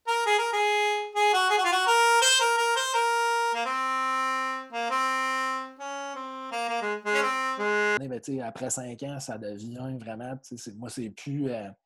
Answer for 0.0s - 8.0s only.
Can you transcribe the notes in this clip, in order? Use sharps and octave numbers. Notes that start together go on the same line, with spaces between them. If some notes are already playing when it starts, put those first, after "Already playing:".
A#4
G#4
A#4
G#4
G#4
F#4
G#4
F#4
F4
F#4
A#4
C5
A#4
A#4
C5
A#4
A#3
C4
A#3
C4
C#4
C4
A#3
A#3
G#3
G#3
C#4
C4
G#3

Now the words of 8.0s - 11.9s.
donné, ben, après cinq ans, ça devient vraiment. Moi, c'est plus. Euh,